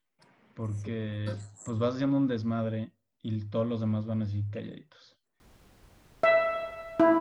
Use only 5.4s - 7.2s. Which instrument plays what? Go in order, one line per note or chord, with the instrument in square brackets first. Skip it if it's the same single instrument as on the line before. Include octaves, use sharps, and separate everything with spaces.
[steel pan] E5
E4